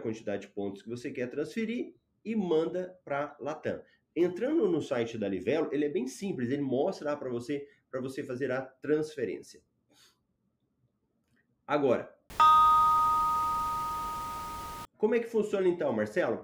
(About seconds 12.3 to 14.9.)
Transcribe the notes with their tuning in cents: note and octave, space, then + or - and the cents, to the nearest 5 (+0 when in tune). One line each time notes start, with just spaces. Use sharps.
A#5 +0 D#6 +0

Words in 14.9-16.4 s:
como é que funciona então, Marcelo?